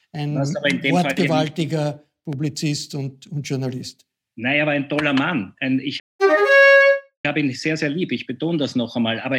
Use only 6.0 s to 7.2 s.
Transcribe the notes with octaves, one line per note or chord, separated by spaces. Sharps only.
G4
D#4
G#4
C#5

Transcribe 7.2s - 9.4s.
habe ihn sehr, sehr lieb. Ich betone das noch einmal. Aber